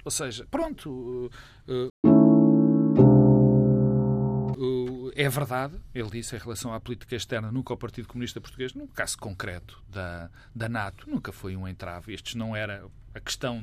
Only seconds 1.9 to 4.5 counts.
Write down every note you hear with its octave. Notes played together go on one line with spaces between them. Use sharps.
D#3 A3 C#4 E4
C#2 C3 D4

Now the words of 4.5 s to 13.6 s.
é verdade, ele disse em relação à política externa, nunca o Partido Comunista Português, no caso concreto da, da NATO, nunca foi um entrave. Estes não era a questão